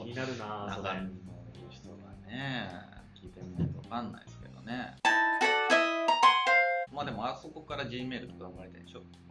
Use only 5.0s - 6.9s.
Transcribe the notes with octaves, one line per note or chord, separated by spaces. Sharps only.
D#4 E4 A5
F#4 A4 D5 F#5
E4 D#5 E5
A#5
F#5 G#5 C6
C5 F5